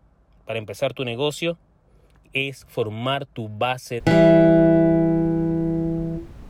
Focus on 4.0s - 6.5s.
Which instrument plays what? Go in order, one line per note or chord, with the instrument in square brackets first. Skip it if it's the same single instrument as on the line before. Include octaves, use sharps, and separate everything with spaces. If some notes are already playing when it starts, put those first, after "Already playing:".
[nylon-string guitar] E3 G3